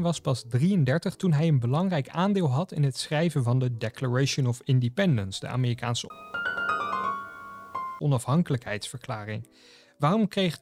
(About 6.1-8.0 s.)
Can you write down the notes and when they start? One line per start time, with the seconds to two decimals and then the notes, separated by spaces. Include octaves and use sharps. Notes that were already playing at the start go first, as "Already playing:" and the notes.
Already playing: D#6
6.34 F6
6.45 F#6
6.57 F6
6.69 D#6
6.80 D6
6.92 C6
7.04 C#6
7.75 C6